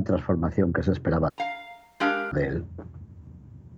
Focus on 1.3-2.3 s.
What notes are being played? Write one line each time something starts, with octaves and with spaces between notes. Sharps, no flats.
F5 A#5
G#3 D4 G4 A#4 F5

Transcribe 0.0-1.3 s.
transformación que se esperaba